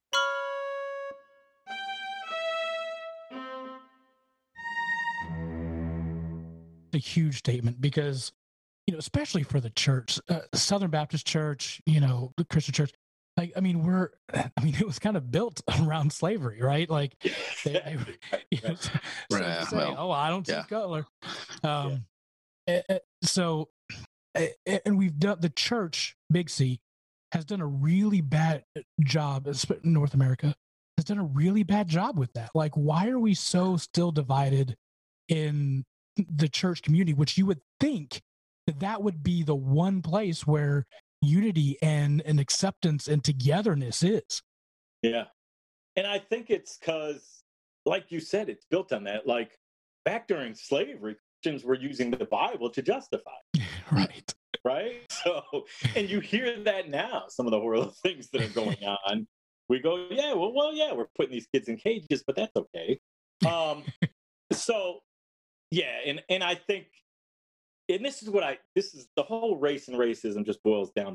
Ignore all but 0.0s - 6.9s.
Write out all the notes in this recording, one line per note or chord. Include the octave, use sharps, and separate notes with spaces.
C#5 B5 C#6 F6
G5
E5
C4
A#5
E2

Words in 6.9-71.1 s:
a huge statement because you know especially for the church uh, southern baptist church you know the christian church like i mean we're i mean it was kind of built around slavery right like they, they you know, so to Right, say, well, oh, I don't yeah. see color. Um, eh, eh, so, eh, eh, and we've done the church, Big C, has done a really bad job. espe- North America has done a really bad job with that. Like, why are we so still divided in the church community? Which you would think that that would be the one place where unity and and acceptance and togetherness is. Yeah. And I think it's because, like you said, it's built on that. Like back during slavery, Christians were using the Bible to justify. right. Right. So, and you hear that now, some of the horrible things that are going on. We go, yeah, well, well, yeah, we're putting these kids in cages, but that's okay. Um, so, yeah, and and I think, and this is what I, this is the whole race and racism just boils down